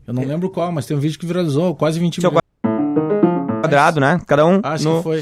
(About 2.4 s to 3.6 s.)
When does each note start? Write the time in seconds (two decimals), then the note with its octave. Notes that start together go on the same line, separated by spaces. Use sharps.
2.64 A2
2.78 D3
2.96 D#3
3.10 G#3
3.23 F3
3.35 C#3
3.48 A2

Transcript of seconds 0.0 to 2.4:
Eu não lembro qual, mas tem um vídeo que viralizou, quase 20 Seu milhões.